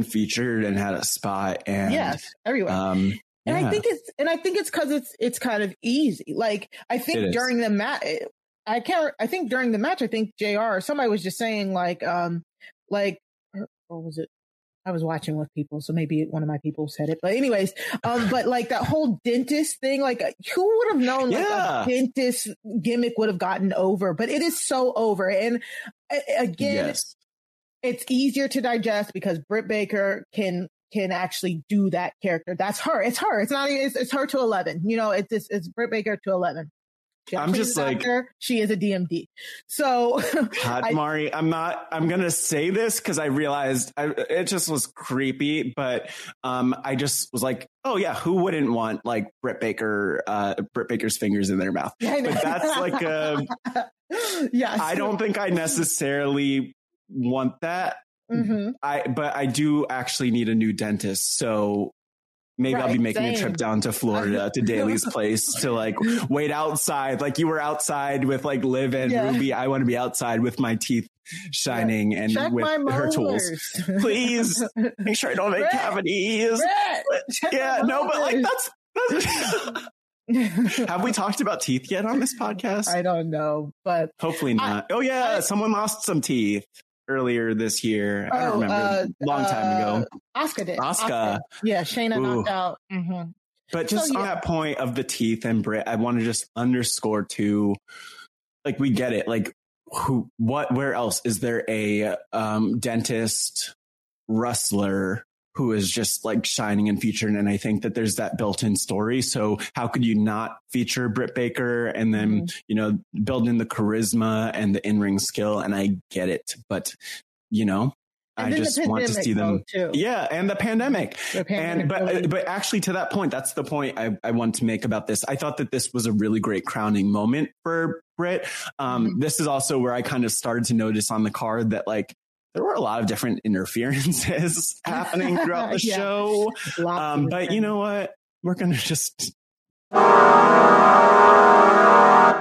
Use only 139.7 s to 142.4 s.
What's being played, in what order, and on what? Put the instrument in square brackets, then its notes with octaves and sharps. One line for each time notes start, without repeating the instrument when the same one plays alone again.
[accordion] E3 G3 G#3 A#3 B3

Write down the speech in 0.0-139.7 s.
featured and had a spot, and Yes, everywhere. um, and yeah. I think it's and I think it's because it's it's kind of easy. Like I think during the match, I can't. I think during the match, I think Jr. somebody was just saying like um like what was it? I was watching with people, so maybe one of my people said it. But anyways, um, but like that whole dentist thing, like who would have known like Yeah. a dentist gimmick would have gotten over? But it is so over. And uh, again, yes, it's easier to digest because Britt Baker can can actually do that character. That's her. It's her. It's not. It's, it's her to eleven. You know, it's it's, it's Britt Baker to eleven. She I'm just like- actor. she is a DMD. So Hot I- Mari, I'm not, I'm going to say this because I realized I, it just was creepy, but, um, I just was like, oh yeah, who wouldn't want like Britt Baker, uh, Britt Baker's fingers in their mouth? Know. But that's like, um, yes, I don't think I necessarily want that. Mhm. I, but I do actually need a new dentist. So maybe I'll be Right, making a trip down to Florida to Daily's place to like wait outside. Like you were outside with like Liv and Yeah. Ruby. I want to be outside with my teeth shining and Check with her tools. Please make sure I don't make Britt, cavities. Britt, yeah, no, but like that's, that's have we talked about teeth yet on this podcast? I don't know, but Hopefully not. oh yeah, I- someone lost some teeth earlier this year. I don't Oh, remember. uh, Long time ago. Asuka did. Asuka. Yeah, Shayna Ooh. knocked out. hmm But just So, on yeah. that point of the teeth and Britt, I want to just underscore too, like we get it. Like who, what, where else is there a um, dentist wrestler who is just like shining and featured? And I think that there's that built-in story. So how could you not feature Britt Baker and then you know build in the charisma and the in-ring skill? And I get it, but you know. And I just want to see them. too. Yeah, and the pandemic. The pandemic and but really- but actually to that point, that's the point I, I want to make about this. I thought that this was a really great crowning moment for Britt. Um, Mm-hmm. This is also where I kind of started to notice on the card that like there were a lot of different interferences happening throughout the Yeah. show. Um, but you know what? We're gonna just